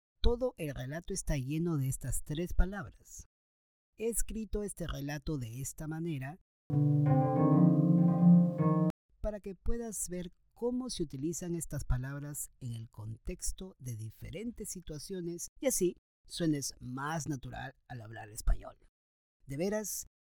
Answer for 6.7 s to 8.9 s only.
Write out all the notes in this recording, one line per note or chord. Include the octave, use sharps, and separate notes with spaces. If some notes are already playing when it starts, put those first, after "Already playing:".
Already playing: B2 D3
C3
D3
D#3
F3
G3
F3
F3
D#3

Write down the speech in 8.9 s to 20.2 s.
para que puedas ver cómo se utilizan estas palabras en el contexto de diferentes situaciones y así suenes más natural al hablar español. De veras,